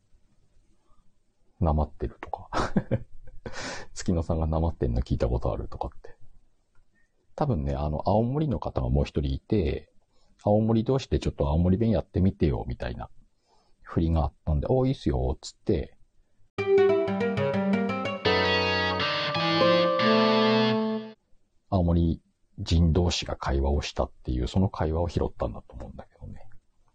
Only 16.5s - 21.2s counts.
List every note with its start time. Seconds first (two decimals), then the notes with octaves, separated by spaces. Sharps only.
16.58 G4
16.78 F#4
16.89 E4
17.08 G3
17.20 A#3
17.37 C#3
17.54 G3
17.73 A#3
17.89 C4
18.05 C#5
18.25 F#2 A3 D#4 A4 B4
18.44 C#4
19.00 D3 D#4 D5
19.35 E3 D#4 G#5
19.61 F3 C5
20.00 B2 A3